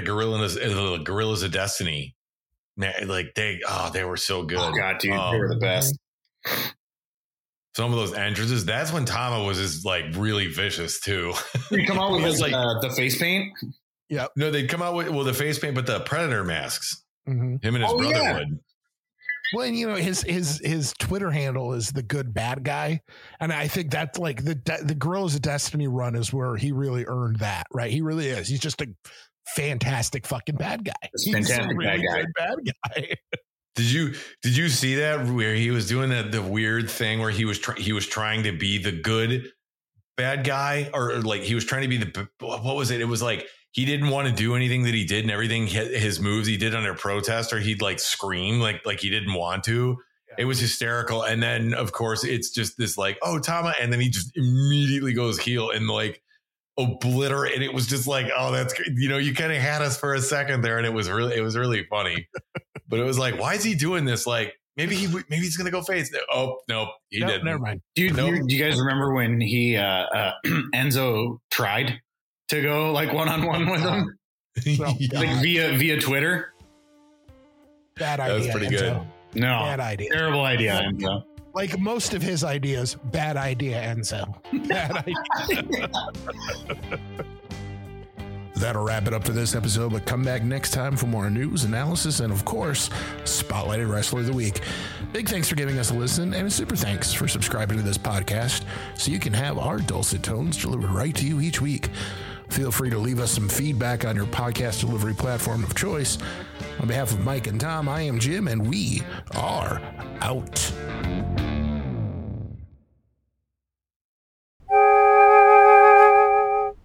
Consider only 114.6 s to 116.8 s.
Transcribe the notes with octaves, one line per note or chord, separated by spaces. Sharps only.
G#4 C#5 G5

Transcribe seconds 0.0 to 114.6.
gorilla, uh, Guerrillas of Destiny. Man, like they, oh, they were so good. Oh god, dude, Oh, they were the best. Some of those entrances, that's when Tama was just like really vicious too. You come out with It was like, like- uh, the face paint. Yeah, no, they'd come out with, well, the face paint, but the predator masks, hmm him and his Oh, brother yeah. would. Well, and you know his his his Twitter handle is the good bad guy, and I think that's like the the Guerrillas of Destiny run is where he really earned that. Right, he really is. He's just a fantastic fucking bad guy. He's a Fantastic bad guy. good bad guy. Did you did you see that where he was doing that the weird thing where he was try, he was trying to be the good bad guy or, or like he was trying to be the what was it? It was like he didn't want to do anything that he did and everything his moves he did under protest or he'd like scream like like he didn't want to. It was hysterical, and then of course it's just this like oh Tama, and then he just immediately goes heel and like obliterate. And it was just like oh that's you know you kind of had us for a second there, and it was really it was really funny. But it was like, why is he doing this? Like, maybe he maybe he's gonna go face. Oh no, he Nope, didn't. never mind. Dude, Nope. you, do you guys remember when he uh, uh, Enzo tried to go like one on one with him, Well, like via via Twitter? Bad That idea. was pretty Enzo. good. No, Bad idea. terrible idea, Enzo. Like most of his ideas, bad idea, Enzo. Bad idea. That'll wrap it up for this episode, but come back next time for more news, analysis, and of course, Spotlighted Wrestler of the Week. Big thanks for giving us a listen, and a super thanks for subscribing to this podcast so you can have our dulcet tones delivered right to you each week. Feel free to leave us some feedback on your podcast delivery platform of choice. On behalf of Mike and Tom, I am Jim, and we are out.